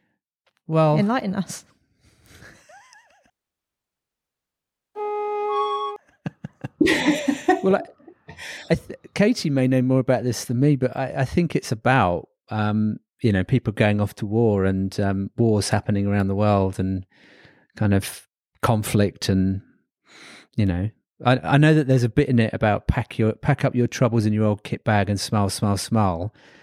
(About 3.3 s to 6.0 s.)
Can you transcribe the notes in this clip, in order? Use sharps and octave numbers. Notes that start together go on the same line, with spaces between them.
G#4
C#6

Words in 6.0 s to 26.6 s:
well, th- Katie may know more about this than me, but I, I think it's about um, you know people going off to war and um, wars happening around the world and kind of conflict and you know. I, I know that there's a bit in it about pack your pack up your troubles in your old kit bag and smile, smile, smile.